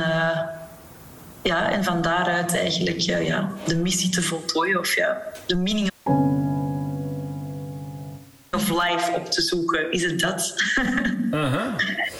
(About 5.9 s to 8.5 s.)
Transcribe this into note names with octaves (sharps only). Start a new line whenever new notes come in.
G1 C3 C#4 B4 G#5